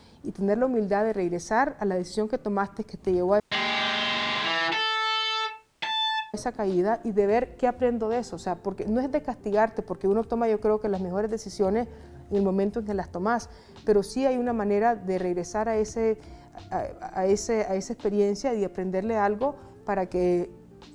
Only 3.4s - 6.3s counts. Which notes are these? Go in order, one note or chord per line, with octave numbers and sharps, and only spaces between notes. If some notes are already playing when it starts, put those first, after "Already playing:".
G#3 G4
E3
A4
A5